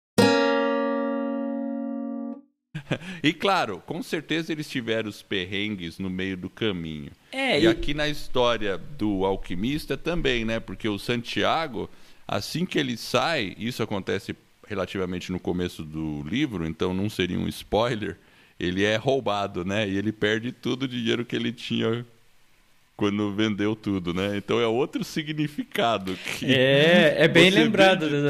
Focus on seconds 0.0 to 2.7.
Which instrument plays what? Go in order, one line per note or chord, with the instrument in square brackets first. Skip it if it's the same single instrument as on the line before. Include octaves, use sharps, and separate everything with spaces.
[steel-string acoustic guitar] A#3 C#4